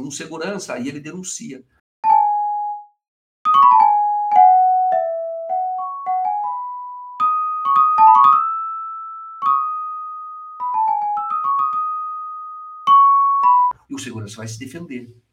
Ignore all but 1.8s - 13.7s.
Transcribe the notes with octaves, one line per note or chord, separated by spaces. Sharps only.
A5
G#5
D#6
C#6
B5
A5
G#5
G#5
F#5
E5
F#5
C#6
F#5
G#5
B5
D#6
C#6
D#6
A5
B5
C#6
D#6
E6
C#6
D#6
B5
A5
G#5
G#5
E6
D#6
C#6
D#6
D#6
C#6
B5